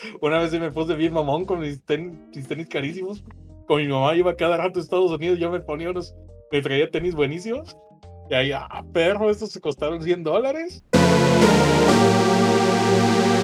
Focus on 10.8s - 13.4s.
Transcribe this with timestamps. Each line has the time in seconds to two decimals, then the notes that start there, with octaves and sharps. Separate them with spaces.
10.93 F2 C#3 F3 A3 B4
11.41 D#2 D3 F3 G#3 A#4
11.88 A2 F#3 A#3 G4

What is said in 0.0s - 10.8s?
una vez me puse bien mamón con mis, ten- mis tenis carísimos. Con mi mamá iba cada rato a Estados Unidos, yo me ponía unos, me traía tenis buenísimos. Y ahí, ah, perro, estos se costaron 100 dólares.